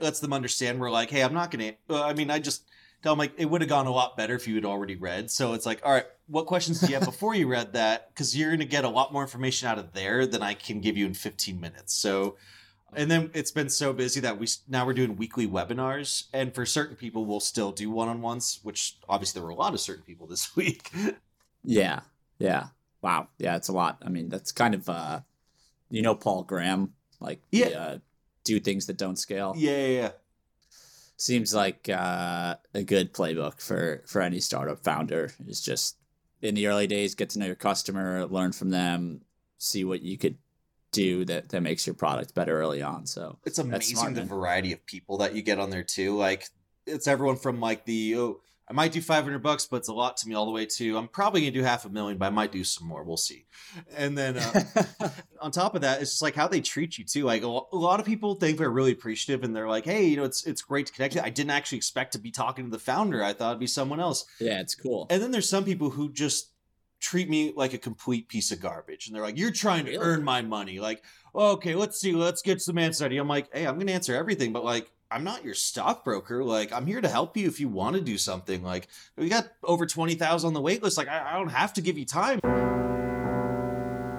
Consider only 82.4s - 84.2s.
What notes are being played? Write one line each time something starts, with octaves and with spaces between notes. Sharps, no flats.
C2 B2 B3
C2 B2 B3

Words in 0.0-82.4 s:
lets them understand we're like, hey, I'm not going to, I mean, I just, tell them like it would have gone a lot better if you had already read. So it's like, all right, what questions do you have before you read that? Because you're going to get a lot more information out of there than I can give you in 15 minutes. So, and then it's been so busy that we now we're doing weekly webinars, and for certain people, we'll still do one on ones. Which obviously there were a lot of certain people this week. yeah, yeah, wow, yeah, it's a lot. I mean, that's kind of uh, you know, Paul Graham, like yeah. The, uh, do things that don't scale. Yeah, yeah, yeah seems like uh, a good playbook for for any startup founder. Is just in the early days, get to know your customer, learn from them, see what you could do that that makes your product better early on. So it's amazing smart, the variety of people that you get on there too. Like it's everyone from like the oh I might do 500 bucks, but it's a lot to me all the way to, I'm probably going to do half a million, but I might do some more. We'll see. And then uh, on top of that, it's just like how they treat you too. Like a lot of people think they're really appreciative and they're like, Hey, you know, it's, it's great to connect. I didn't actually expect to be talking to the founder. I thought it'd be someone else. Yeah, it's cool. And then there's some people who just treat me like a complete piece of garbage. And they're like, you're trying to really? earn my money. Like, okay, let's see, let's get some answer. I'm like, hey, I'm going to answer everything, but like, I'm not your stockbroker. Like, I'm here to help you if you want to do something. Like, we got over twenty thousand on the wait list. Like, I, I, don't have to give you time.